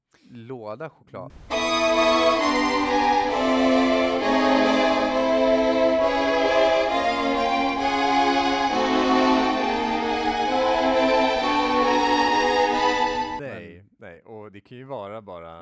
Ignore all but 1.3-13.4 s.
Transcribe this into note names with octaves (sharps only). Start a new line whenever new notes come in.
B3 E4 A4 C#6 D#6
C#6 D#6
B3 D4 G4 A#5 C6
G#5 A#5
C4 F4 A4 D5 E5
A3 C4 D#4 G#4 C#5 D#5
C5 D5
C4 E4 A4 C5
C5
C#4 E4 G#4 B4 C#5
C5 D5
A#3 C#4 F4 D#5 F5
F5 G5
C#4 F4 G#4 F#5 G#5
A3 C4 D#4 F#4 A4
G5 A5
A#3 D#4 G#4
F#5 G#5
C4 E4 A4
G5 A5
B3 D4 F#4 A4
G#5 A#5
B3 D#4 G#4
A5 B5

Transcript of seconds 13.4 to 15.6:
Nej, Men, nej, och det kan ju vara bara...